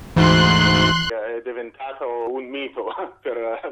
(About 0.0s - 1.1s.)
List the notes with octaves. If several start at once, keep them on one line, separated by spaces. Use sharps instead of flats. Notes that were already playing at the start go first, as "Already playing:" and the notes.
D2 G#2 E3 C6 F#6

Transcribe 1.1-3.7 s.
è diventato un mito per